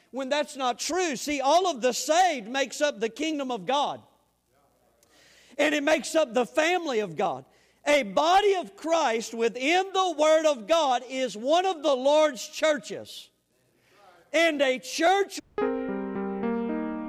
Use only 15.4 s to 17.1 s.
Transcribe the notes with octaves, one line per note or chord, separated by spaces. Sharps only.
G#4
C4 A#4
G3
G3
A#3
D#4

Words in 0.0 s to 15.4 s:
when that's not true. See, all of the saved makes up the kingdom of God. And it makes up the family of God. A body of Christ within the Word of God is one of the Lord's churches. And a church